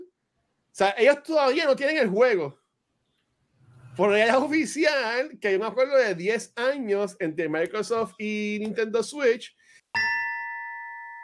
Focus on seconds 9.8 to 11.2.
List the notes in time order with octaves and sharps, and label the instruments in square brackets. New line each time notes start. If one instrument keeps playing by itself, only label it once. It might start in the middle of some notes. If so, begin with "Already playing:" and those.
[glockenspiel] A#5 A6 B6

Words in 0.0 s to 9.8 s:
O sea, ellos todavía no tienen el juego. Ya es oficial que hay un acuerdo de 10 años entre Microsoft y Nintendo Switch